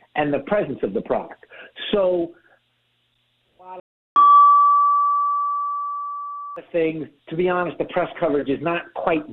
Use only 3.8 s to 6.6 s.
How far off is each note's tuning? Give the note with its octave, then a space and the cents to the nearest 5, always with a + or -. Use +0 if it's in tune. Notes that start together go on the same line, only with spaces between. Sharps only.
D6 -30